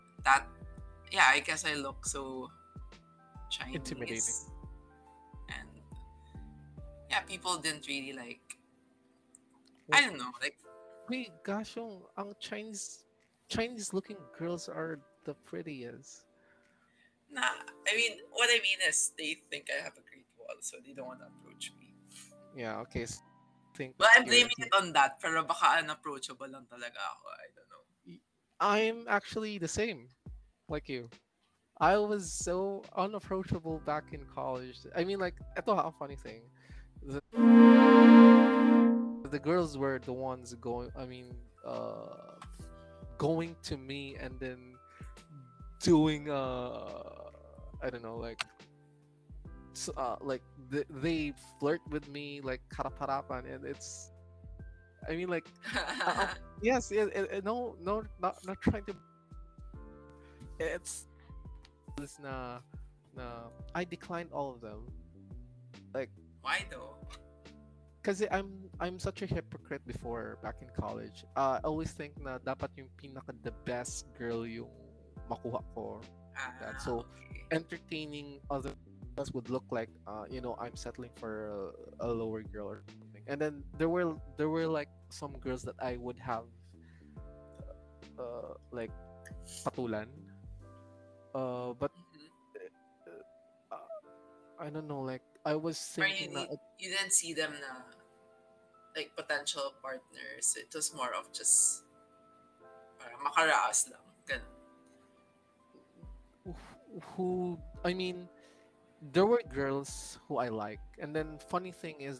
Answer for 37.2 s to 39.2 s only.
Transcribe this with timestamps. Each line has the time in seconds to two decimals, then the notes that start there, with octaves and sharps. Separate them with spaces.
37.38 A#3 C4 D4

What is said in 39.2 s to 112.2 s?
the girls were the ones going. I mean, uh, going to me and then doing. Uh, I don't know, like. Uh, like they, they flirt with me like karaparapan and it's I mean like yes it, it, it- no no not not trying to it's this na na I declined all of them Like. why though kasi I'm I'm such a hypocrite before back in college uh, I always think na dapat yung pinaka the best girl yung makuha ko Ah, That- so- okay. entertaining other girls would look like uh, you know I'm settling for a, a lower girl or something and then there were there were like some girls that I would have uh, like patulan uh, but Mhm. I don't know like I was Or you, thinking you didn't see them na like potential partners. It was more of just parang makaraas lang. Ganun. who I mean, there were girls who I like, and then funny thing is